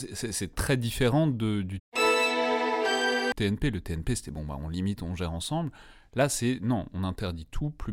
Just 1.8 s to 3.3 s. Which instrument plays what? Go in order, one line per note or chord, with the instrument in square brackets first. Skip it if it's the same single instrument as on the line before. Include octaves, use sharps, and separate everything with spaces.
[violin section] B3 E4 A4 E6
B3 G4 G6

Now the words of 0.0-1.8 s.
c'est, très différent du